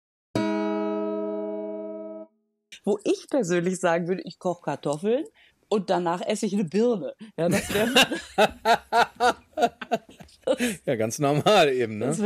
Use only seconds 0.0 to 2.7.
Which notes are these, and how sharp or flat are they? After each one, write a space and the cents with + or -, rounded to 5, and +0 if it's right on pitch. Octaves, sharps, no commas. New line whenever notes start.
G#3 +0 E4 -45